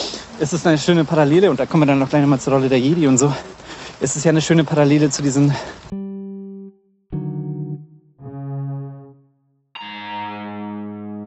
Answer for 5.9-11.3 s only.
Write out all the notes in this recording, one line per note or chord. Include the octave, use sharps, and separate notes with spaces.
G3
D3 D#3 F#3
C#3
G#2 A#5